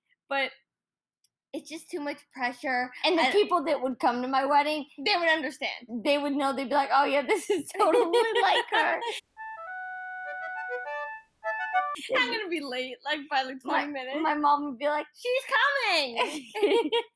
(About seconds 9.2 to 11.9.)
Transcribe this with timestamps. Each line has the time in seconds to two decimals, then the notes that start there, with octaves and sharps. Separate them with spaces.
9.38 A5
9.58 E5
9.67 F#5
10.27 D5
10.41 E5
10.56 A5
10.70 B4
10.86 D5 A5
11.44 E5 A5
11.59 F#5
11.74 D5 F#5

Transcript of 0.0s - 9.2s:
but it's just too much pressure. And the I- people that would come to my wedding, They would understand. they would know. They'd be like, "Oh yeah, this is totally like her."